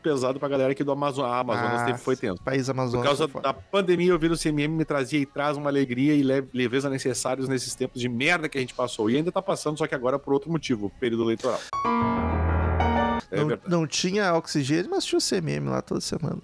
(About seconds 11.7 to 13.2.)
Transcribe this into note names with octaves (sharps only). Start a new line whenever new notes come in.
C#6
A#3 B5 D6
F#1
E1
E1
B1
B1
A#3 F#5 A#5
D5 F#5